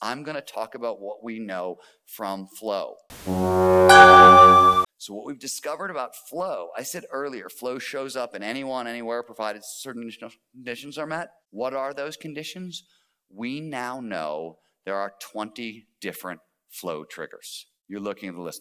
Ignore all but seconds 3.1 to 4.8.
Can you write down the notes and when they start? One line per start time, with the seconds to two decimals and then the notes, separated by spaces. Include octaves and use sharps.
3.27 F#2
3.89 G5 D6 F#6 G#6